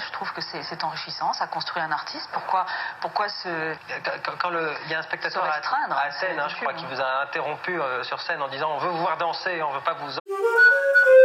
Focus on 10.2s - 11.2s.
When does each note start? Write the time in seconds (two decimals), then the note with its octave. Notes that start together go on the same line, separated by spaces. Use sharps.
10.28 G4
10.42 A#4
10.56 F#6
10.70 C#5
10.93 F#6
11.05 C5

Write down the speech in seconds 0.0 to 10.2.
Je trouve que c'est enrichissant, ça construit un artiste. Pourquoi, pourquoi se. Quand, le, il y a un spectateur à, à scène, hein, je crois, qui vous a interrompu sur scène en disant on veut vous voir danser, on veut pas vous